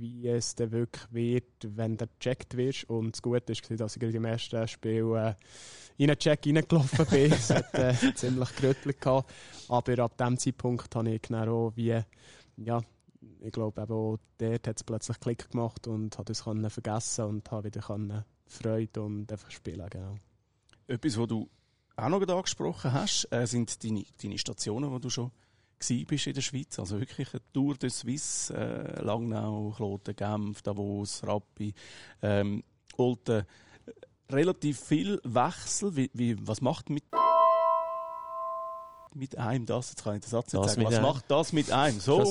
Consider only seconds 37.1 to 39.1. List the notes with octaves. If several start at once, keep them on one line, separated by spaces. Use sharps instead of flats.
E5 B5 C6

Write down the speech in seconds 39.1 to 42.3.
mit einem das? Jetzt kann ich den Satz nicht sagen. Was einem. macht das mit einem? So